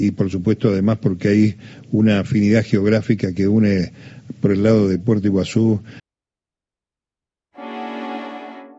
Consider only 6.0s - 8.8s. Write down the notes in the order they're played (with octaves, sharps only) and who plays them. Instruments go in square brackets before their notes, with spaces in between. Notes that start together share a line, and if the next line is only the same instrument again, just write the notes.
[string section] A#3 C#4 D4 E4 F#4 G#4